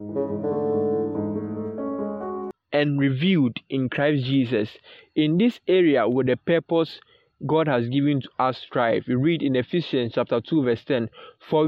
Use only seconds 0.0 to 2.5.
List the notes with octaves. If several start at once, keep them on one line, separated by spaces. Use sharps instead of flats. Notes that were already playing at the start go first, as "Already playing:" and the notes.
Already playing: G#2
E3
C#3
G#2
D3
A3
G#2
E3
G#2
A3
A4
C#4
G#3
F#4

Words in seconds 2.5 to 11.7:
and revealed in Christ Jesus. In this area where the purpose God has given to us strive, we read in Ephesians chapter 2, verse 10 For